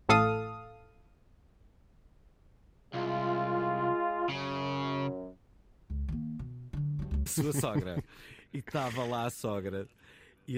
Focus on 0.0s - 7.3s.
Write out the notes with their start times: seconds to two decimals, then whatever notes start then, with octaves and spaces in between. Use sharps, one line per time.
0.09 A1 A2 A4 F5 D#6
2.94 C2 G#3 F4
4.29 F#2 C#3
5.90 C#2
6.08 D#3 A#3
6.39 B2
6.73 D3 F#3
6.99 G2 F#3
7.11 C#2 F#3